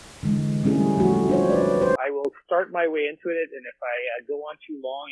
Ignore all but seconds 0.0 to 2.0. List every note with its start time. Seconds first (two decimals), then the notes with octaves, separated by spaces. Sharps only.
0.23 D3 E3 G#3
0.64 G3 A3 C#4 E4 G#4
0.98 F3 A3 F#4
1.29 D4 C5 C#5
1.50 B4 D5
1.81 C5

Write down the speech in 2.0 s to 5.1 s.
I will start my way into it, and if I uh, go on too long